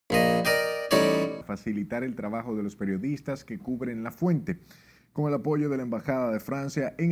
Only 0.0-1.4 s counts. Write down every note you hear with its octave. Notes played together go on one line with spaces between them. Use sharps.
A#1 A#2 D#5
A#4 D5 D#5 G5
A1 G3 D#4 C#5 D5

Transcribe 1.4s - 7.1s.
facilitar el trabajo de los periodistas que cubren la fuente. Con el apoyo de la Embajada de Francia en